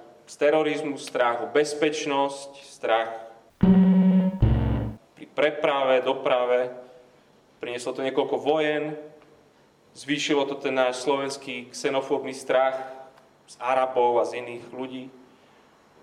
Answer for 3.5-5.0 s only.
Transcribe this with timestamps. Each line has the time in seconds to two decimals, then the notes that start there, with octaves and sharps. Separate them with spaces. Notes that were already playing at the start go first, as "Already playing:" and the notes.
3.63 F#3 G3
4.42 C2 A2